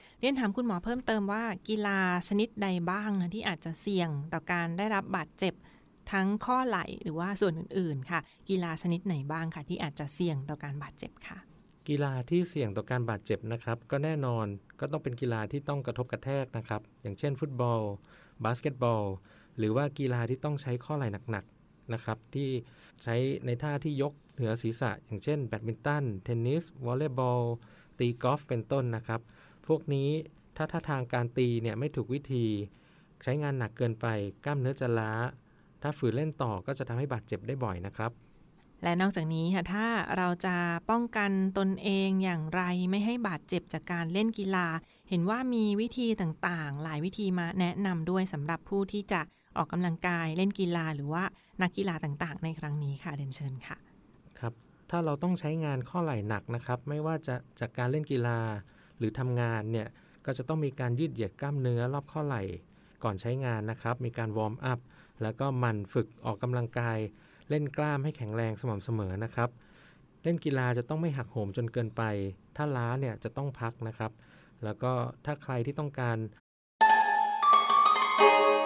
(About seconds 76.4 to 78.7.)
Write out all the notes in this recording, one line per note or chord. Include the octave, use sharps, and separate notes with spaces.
A5
G#5
D6
C#6
D6
D#6
C6
C#6
D#4 G#4 C#5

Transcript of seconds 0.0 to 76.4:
เรียนถามคุณหมอเพิ่มเติมว่ากีฬาชนิดใดบ้างนะที่อาจจะเสี่ยงต่อการได้รับบาดเจ็บทั้งข้อไหล่หรือว่าส่วนอื่นๆ ค่ะ กีฬาชนิดไหนบ้างค่ะ ที่อาจจะเสี่ยงต่อการบาดเจ็บค่ะกีฬาที่เสี่ยงต่อการบาดเจ็บนะครับ ก็แน่นอนก็ต้องเป็นกีฬาที่ต้องกระทบกระแทกนะครับ อย่างเช่น ฟุตบอลบาสเกตบอลหรือว่ากีฬาที่ต้องใช้ข้อไหล่หนักนะครับที่ใช้ในท่าที่ยกเหนือศีรษะ อย่างเช่นแบดมินตัน เทนนิส วอลเลย์บอลตีกอล์ฟเป็นต้นนะครับพวกนี้ถ้าท่าทางการตีเนี่ยไม่ถูกวิธีใช้งานหนักเกินไปกล้ามเนื้อจะล้าถ้าฝืนเล่นต่อก็จะทำให้บาดเจ็บได้บ่อยนะครับและนอกจากนี้ค่ะถ้าเราจะป้องกันตนเองอย่างไรไม่ให้บาดเจ็บจากการเล่นกีฬาเห็นว่ามีวิธีต่างๆ หลายวิธีมาแนะนำด้วยสำหรับผู้ที่จะออกกำลังกายเล่นกีฬาหรือว่านักกีฬาต่างๆ ในครั้งนี้ค่ะเรียนเชิญค่ะครับถ้าเราต้องใช้งานข้อไหล่หนักนะครับ ไม่ว่าจะจากการเล่นกีฬาหรือทำงานเนี่ยก็จะต้องมีการยืดเหยียดกล้ามเนื้อรอบข้อไหล่ ก่อนใช้งานนะครับ มีการ warm up แล้วก็หมั่นฝึกออกกำลังกายเล่นกล้ามให้แข็งแรงสม่ำเสมอนะครับเล่นกีฬาจะต้องไม่หักโหมจนเกินไปถ้าล้าเนี่ยจะต้องพักนะครับแล้วก็ถ้าใครที่ต้องการ